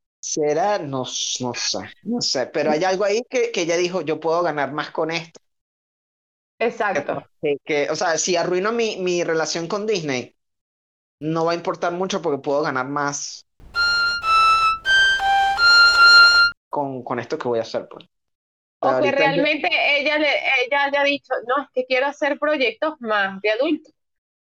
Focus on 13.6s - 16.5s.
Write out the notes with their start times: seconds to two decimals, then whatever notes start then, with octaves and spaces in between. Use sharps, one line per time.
13.76 F6
14.25 E6
14.87 G6
15.22 G5
15.60 F6
15.98 F6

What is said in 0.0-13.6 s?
Será, no, no sé, no sé, pero hay algo ahí que, que ella dijo, yo puedo ganar más con esto. Exacto. Que, o sea, si arruino mi, mi, relación con Disney, no va a importar mucho porque puedo ganar más